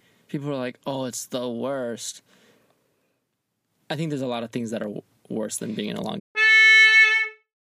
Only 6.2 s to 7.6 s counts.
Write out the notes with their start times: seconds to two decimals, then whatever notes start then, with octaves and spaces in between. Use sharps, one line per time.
6.37 A4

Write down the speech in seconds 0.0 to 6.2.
People are like, oh, it's the worst. I think there's a lot of things that are worse than being in a long